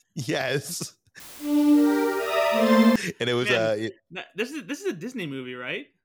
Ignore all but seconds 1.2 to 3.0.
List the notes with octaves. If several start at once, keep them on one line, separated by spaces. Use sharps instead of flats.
D4
G4 A#4
D5 E5 A#5 D#6
A3 A#3 C5 C6 A6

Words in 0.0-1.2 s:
yes